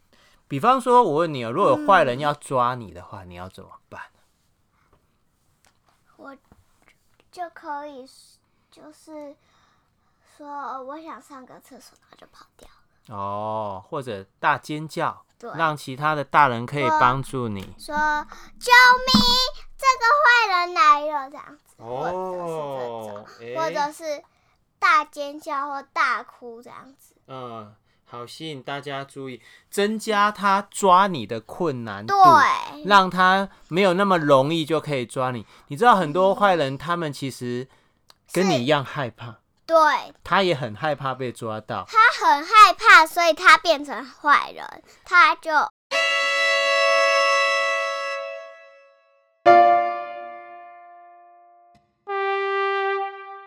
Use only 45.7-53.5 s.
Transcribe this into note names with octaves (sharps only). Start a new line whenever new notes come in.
C#5 E5
F4 D5 F5
G4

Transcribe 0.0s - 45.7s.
比方说，我问你哦，如果有坏人要抓你的话，嗯、你要怎么办？我就可以，就是说，我想上个厕所，然后就跑掉了。哦，或者大尖叫，对让其他的大人可以帮助你。说救命！这个坏人来了，这样子。哦，或者是大尖叫或大哭这样子。嗯。好，吸引大家注意，增加他抓你的困难度，对，让他没有那么容易就可以抓你。你知道很多坏人，他们其实跟你一样害怕，对，他也很害怕被抓到，他很害怕，所以他变成坏人，他就，